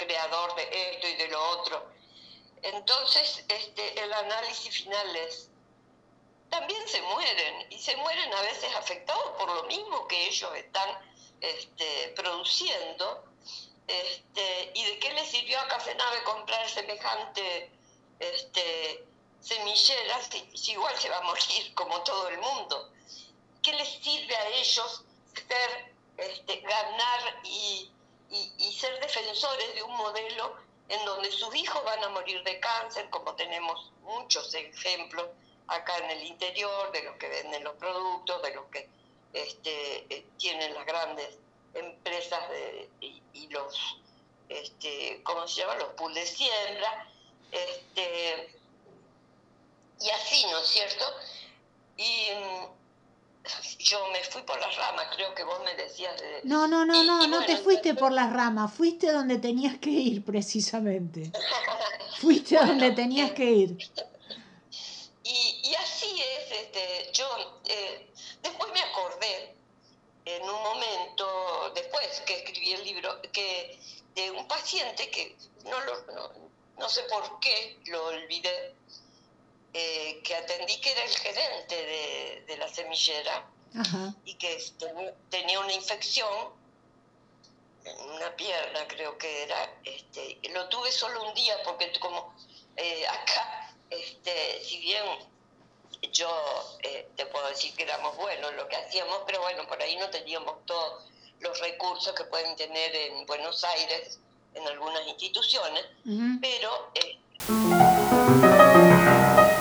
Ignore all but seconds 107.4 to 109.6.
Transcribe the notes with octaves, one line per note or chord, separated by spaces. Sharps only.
A3
F3
F5
C#2 F#5
G#3
B3
C3
F#3 D#5
D5
C#4 D#5
F3 D#5
C#2
C2
C2
D#5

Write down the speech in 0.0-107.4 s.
creador de esto y de lo otro. Entonces, este, el análisis final es, también se mueren, y se mueren a veces afectados por lo mismo que ellos están este, produciendo. Este, ¿Y de qué le sirvió a Casenave comprar semejante este, semilleras, igual se va a morir como todo el mundo. ¿Qué les sirve a ellos ser, este, ganar y, ser defensores de un modelo en donde sus hijos van a morir de cáncer, como tenemos muchos ejemplos acá en el interior, de los que venden los productos, de los que eh, tienen las grandes empresas y, los, este, ¿cómo se llama? Los pools de siembra. Este, y así, ¿no es cierto? Y mm, yo me fui por las ramas, creo que vos me decías de... No, no, no, no, no te fuiste por las ramas, fuiste donde tenías que ir precisamente. fuiste donde tenías que ir. Y, y así es, este, yo eh, después me acordé en un momento, después que escribí el libro, que de un paciente que no, lo, no, no sé por qué lo olvidé, eh, que atendí que era el gerente de, la semillera y que tenía una infección en una pierna, creo que era. Este, lo tuve solo un día porque como eh, acá, este, si bien yo eh, te puedo decir que éramos buenos en lo que hacíamos, pero bueno, por ahí no teníamos todos los recursos que pueden tener en Buenos Aires en algunas instituciones, pero